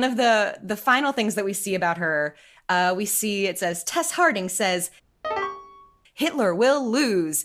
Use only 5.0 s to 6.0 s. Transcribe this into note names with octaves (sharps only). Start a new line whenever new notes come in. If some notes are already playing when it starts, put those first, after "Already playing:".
D#5
A4
G4
C#6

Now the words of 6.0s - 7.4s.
Hitler will lose.